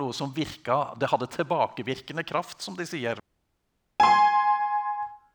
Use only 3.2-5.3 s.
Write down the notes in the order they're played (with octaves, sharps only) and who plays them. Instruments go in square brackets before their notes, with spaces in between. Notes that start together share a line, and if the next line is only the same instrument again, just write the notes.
[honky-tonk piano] G#5 C6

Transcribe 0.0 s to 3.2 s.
noe som virka, det hadde tilbakevirkende kraft, som de sier.